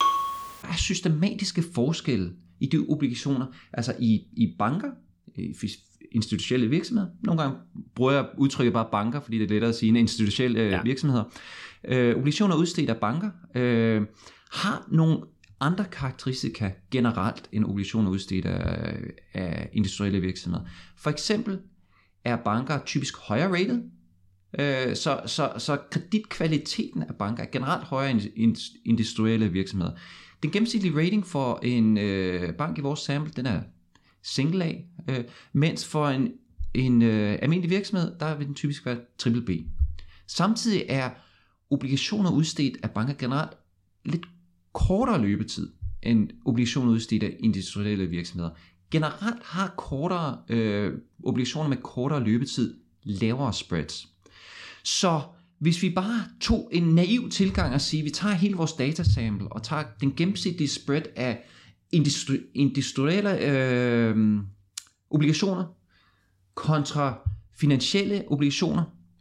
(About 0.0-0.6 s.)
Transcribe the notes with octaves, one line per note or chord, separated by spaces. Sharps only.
C#6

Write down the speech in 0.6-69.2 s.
er systematiske forskelle i de obligationer, altså i, i banker, i institutionelle virksomheder. Nogle gange bruger jeg udtrykket bare banker, fordi det er lettere at sige, institutionelle øh, ja. virksomheder. Øh, obligationer udstedt af banker øh, har nogle andre karakteristika generelt end obligationer udstedt af, af industrielle virksomheder. For eksempel er banker typisk højere rated, øh, så, så, så kreditkvaliteten af banker er generelt højere end industrielle virksomheder. Den gennemsnitlige rating for en øh, bank i vores sample, den er single A, øh, mens for en, en øh, almindelig virksomhed, der vil den typisk være triple B. Samtidig er obligationer udstedt af banker generelt lidt kortere løbetid end obligationer udstedt af industrielle virksomheder. Generelt har kortere øh, obligationer med kortere løbetid lavere spreads. Så hvis vi bare tog en naiv tilgang og sige, at vi tager hele vores datasample og tager den gennemsnitlige spread af industri- industrielle øh, obligationer kontra finansielle obligationer,